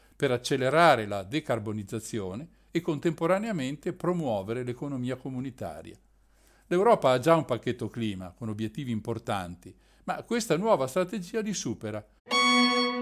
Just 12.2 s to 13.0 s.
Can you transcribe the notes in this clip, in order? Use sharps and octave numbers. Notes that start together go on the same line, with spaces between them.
B3 C#6